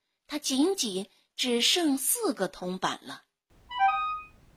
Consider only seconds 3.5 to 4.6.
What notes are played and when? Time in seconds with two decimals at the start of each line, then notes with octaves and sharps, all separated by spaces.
3.70 B5
3.79 G5
3.88 D#6